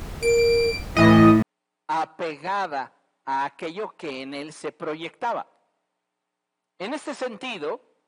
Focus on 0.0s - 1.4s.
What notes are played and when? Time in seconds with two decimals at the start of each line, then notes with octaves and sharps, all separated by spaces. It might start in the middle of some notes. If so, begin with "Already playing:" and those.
0.23 A#4 D7
0.97 A2 E3 E4 D#5